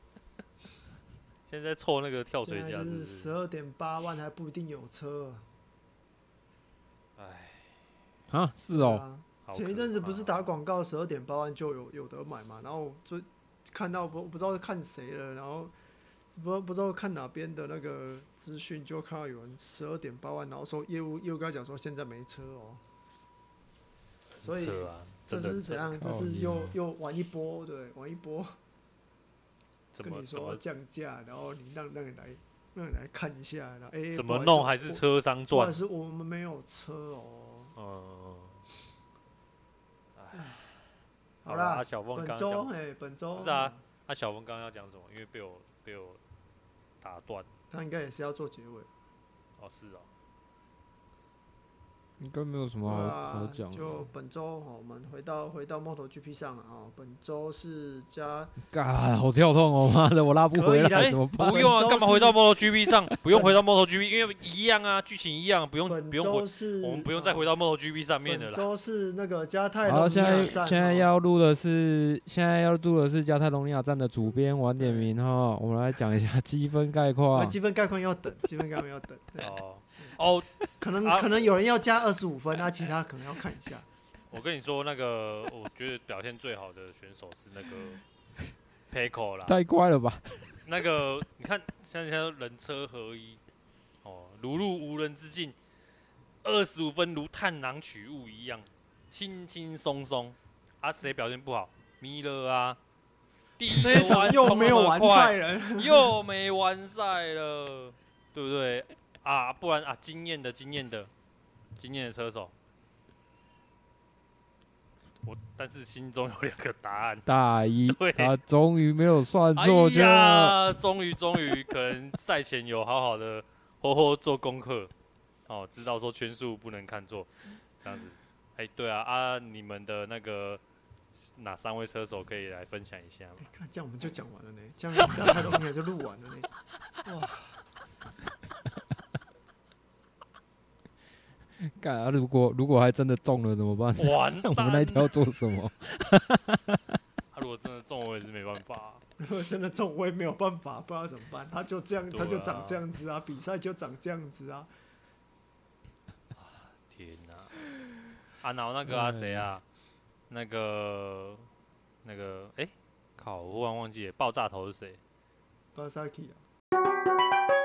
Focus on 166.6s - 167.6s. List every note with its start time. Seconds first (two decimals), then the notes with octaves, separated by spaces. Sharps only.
166.72 F#4
166.85 G4
167.06 F#4
167.19 B5
167.32 G5
167.49 C#5